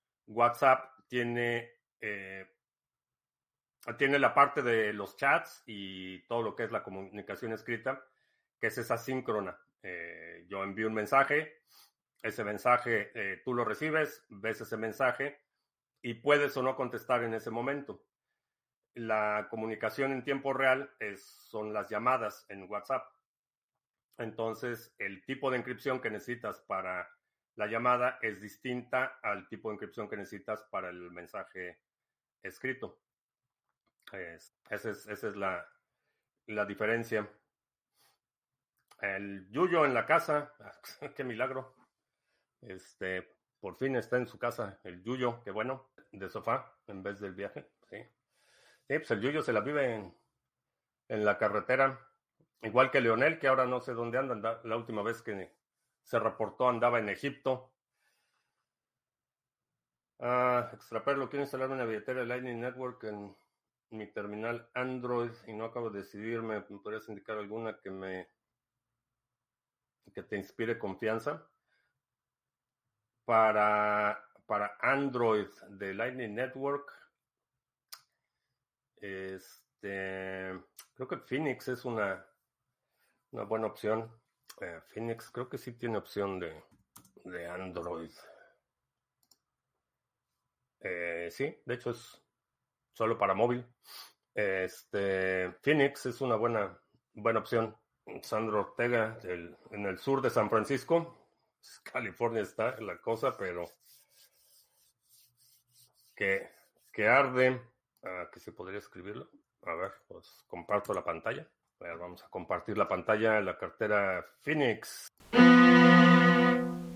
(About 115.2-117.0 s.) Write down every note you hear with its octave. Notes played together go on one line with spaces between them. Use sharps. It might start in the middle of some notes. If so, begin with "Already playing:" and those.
F3 B3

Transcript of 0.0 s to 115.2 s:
WhatsApp, tiene, eh, tiene la parte de los chats y todo lo que es la comunicación escrita, que es esa síncrona. Eh, yo envío un mensaje, ese mensaje tú lo recibes, ves ese mensaje y puedes o no contestar en ese momento. La comunicación en tiempo real son las llamadas en WhatsApp. Entonces, el tipo de encripción que necesitas para la llamada es distinta al tipo de encripción que necesitas para el mensaje escrito. esa es, la, la, diferencia. El Yuyo en la casa, qué milagro. Este, por fin está en su casa el Yuyo, qué bueno, de sofá en vez del viaje. Sí, sí pues el Yuyo se la vive en, en la carretera Igual que Leonel, que ahora no sé dónde anda. La última vez que se reportó andaba en Egipto. Ah, Extraperlo, quiero instalar una billetera Lightning Network en mi terminal Android y no acabo de decidirme. ¿Me podrías indicar alguna que me que te inspire confianza? Para, para Android de Lightning Network, este, creo que Phoenix es una, una buena opción. Eh, Phoenix creo que sí tiene opción de, de Android. Eh, sí, de hecho es solo para móvil. Este, Phoenix es una buena, buena opción. Sandro Ortega, en el sur de San Francisco. California está la cosa, pero que, que arde. Ah, que se podría escribirlo. A ver, pues comparto la pantalla vamos a compartir la pantalla la cartera Phoenix.